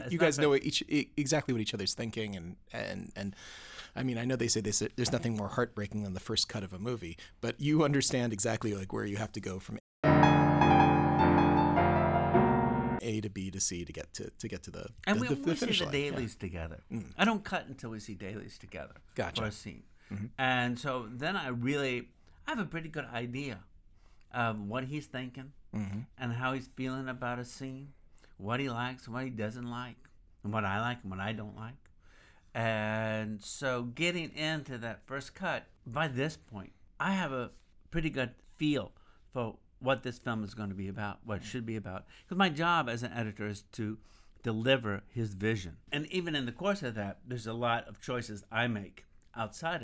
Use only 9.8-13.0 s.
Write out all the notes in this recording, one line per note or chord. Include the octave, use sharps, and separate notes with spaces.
F1 F2 D3 D#5
G#5
F1 F2 D3 G#5
G5
G#5
F1 F2 D3 A5
G#5
A5
F1 F2 D3 F5
E5
F5
C#2 B2 F#3 A#3 F5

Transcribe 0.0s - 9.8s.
You, you guys know each exactly what each other's thinking, and and and I mean, I know they say they say there's nothing more heartbreaking than the first cut of a movie, but you understand exactly like where you have to go from